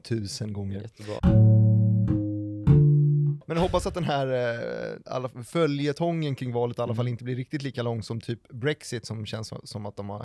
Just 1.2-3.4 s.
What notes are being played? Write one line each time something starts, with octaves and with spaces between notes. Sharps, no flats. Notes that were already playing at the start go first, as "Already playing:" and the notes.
A2 F#3
G#2
D3 F4